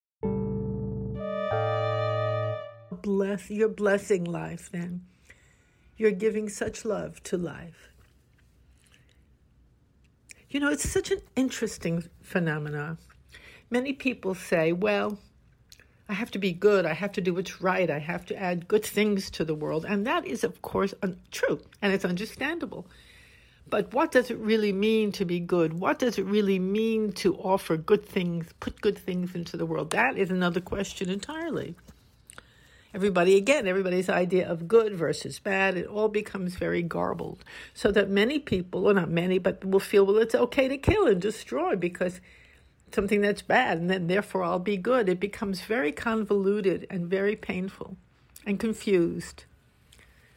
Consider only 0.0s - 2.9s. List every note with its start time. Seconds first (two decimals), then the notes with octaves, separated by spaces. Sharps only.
0.23 C2 A#2 C#3 G3 A4
1.21 D5 D#5
1.51 A2 A4 F5 G5